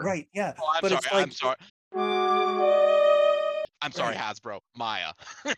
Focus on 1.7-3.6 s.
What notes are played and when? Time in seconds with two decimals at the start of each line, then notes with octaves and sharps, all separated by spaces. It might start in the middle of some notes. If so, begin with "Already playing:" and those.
1.95 G#3 F#4 D6
2.60 D5 D#5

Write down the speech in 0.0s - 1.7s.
Right, yeah. oh, i'm but sorry it's like i'm sorry